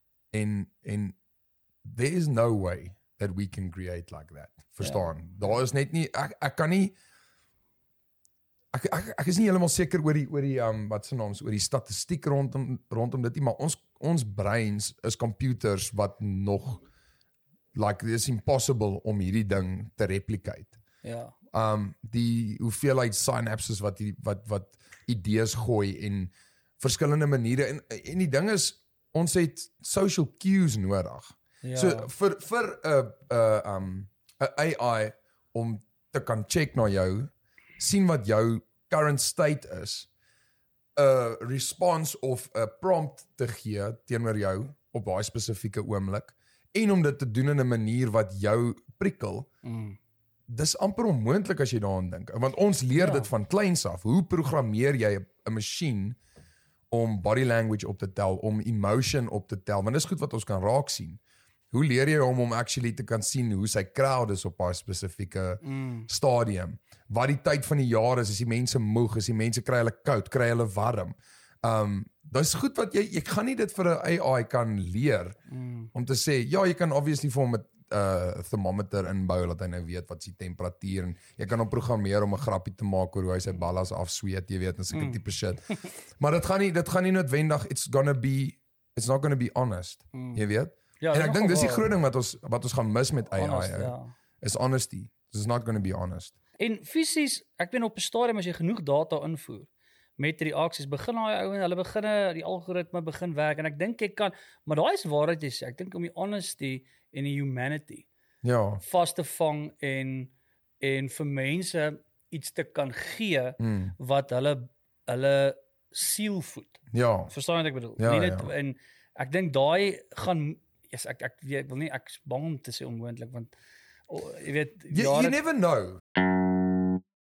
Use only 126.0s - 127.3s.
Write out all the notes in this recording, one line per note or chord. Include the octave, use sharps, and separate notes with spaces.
F#2